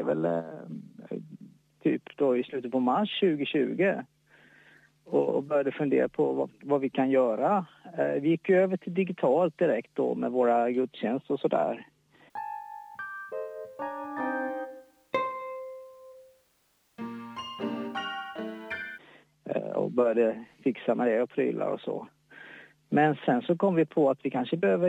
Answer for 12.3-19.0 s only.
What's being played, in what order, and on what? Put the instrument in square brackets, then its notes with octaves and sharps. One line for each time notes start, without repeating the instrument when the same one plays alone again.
[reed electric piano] G#5 A5
D6 G6
A4 C5 D#5
[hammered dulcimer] D4 G#5 [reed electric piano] C#5 A#5
[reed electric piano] C4 A6 [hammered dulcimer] D#4 C5 G5
[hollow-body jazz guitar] C5
[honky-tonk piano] A#2 A#3
C6 F7
A2 C3 A#3 D4
G5 C#6 F6 F#6 A#6 F7
A3 E4
F#6 G6 A6 C7 D7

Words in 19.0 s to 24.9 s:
där och började fixa med det och prylar och så. Men sen så kom vi på att vi kanske behöver